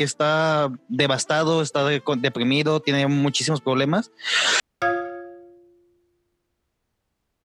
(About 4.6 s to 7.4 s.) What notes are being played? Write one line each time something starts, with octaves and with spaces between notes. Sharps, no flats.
F4 C#5 F5 D#6 G#6